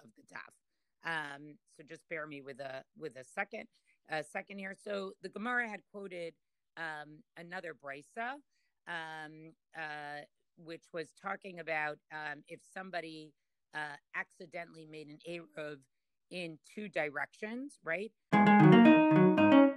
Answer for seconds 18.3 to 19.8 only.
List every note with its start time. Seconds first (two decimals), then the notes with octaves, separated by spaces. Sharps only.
18.33 E2 G#3
18.47 G#3
18.60 D#3 F#3
18.72 A#3
18.85 E2 D#4
19.11 D#3 F#3
19.37 G#2 D#4
19.52 C#4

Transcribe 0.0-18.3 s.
of the daf. Um, so just bear me with a with a second, a second here. So the Gemara had quoted um, another brisa, um, uh, which was talking about um, if somebody uh, accidentally made an eruv in two directions, right?